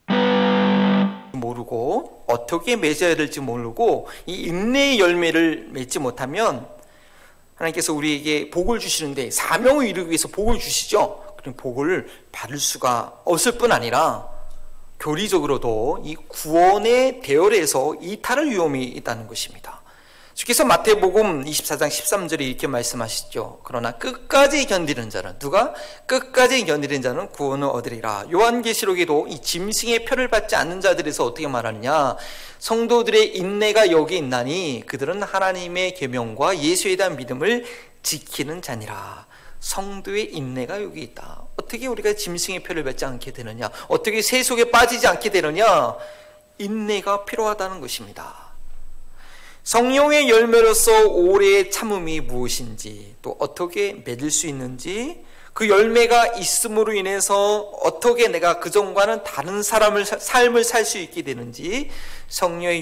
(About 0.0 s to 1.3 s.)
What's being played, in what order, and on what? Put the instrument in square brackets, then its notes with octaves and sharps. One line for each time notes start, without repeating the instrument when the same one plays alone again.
[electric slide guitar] G3 B3 B4